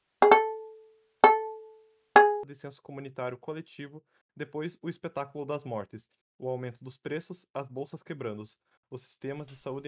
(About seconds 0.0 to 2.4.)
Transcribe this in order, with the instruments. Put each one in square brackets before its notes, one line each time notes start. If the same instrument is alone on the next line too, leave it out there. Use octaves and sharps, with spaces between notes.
[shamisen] G#4
A4
A4
G#4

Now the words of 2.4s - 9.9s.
de senso comunitário coletivo. Depois, o espetáculo das mortes, o aumento dos preços, as bolsas quebrando, os sistemas de saúde